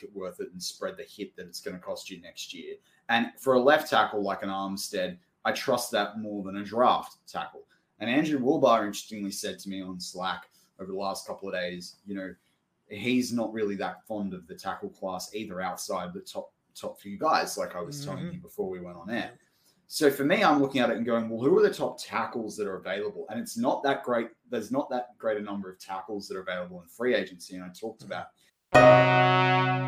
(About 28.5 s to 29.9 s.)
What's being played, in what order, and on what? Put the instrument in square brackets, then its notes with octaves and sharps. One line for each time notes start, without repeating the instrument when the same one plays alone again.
[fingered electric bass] C3 [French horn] F#3 [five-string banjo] F#4 D#5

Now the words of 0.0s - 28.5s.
it worth it and spread the hit that it's going to cost you next year. And for a left tackle like an Armstead, I trust that more than a draft tackle. And Andrew Wilbar interestingly said to me on Slack over the last couple of days, you know, he's not really that fond of the tackle class either outside the top top few guys, like I was telling Mhm. you before we went on air. So for me, I'm looking at it and going, well, who are the top tackles that are available? And it's not that great. There's not that great a number of tackles that are available in free agency. And I talked about